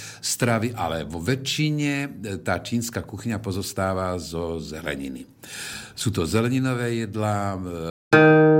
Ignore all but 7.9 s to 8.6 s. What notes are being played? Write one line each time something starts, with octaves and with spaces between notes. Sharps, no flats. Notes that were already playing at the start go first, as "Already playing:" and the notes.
D#3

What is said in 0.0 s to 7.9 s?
stravy, ale vo väčšine e, tá čínska kuchyňa pozostáva zo zeleniny. Sú to zeleninové jedlá e,